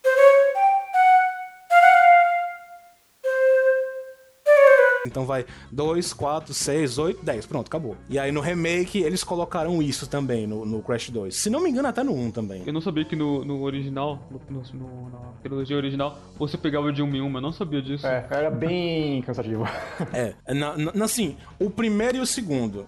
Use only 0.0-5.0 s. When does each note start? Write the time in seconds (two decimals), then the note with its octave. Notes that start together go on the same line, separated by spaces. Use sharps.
0.05 C5
0.17 C#5
0.55 G5
0.94 F#5
1.71 F5
1.82 F#5
1.94 F5
3.24 C5
4.46 D5
4.57 C#5
4.67 C5
4.78 B4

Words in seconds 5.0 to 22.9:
Então vai dois, quatro, seis, oito, dez. Pronto, acabou. E aí no remake eles colocaram isso também no, no Crash 2. Se não me engano, até no 1 também. Eu não sabia que no, no original, no, no, na trilogia original, você pegava de uma em uma. Eu não sabia disso. É, era bem cansativo. é, na, na, assim, o primeiro e o segundo.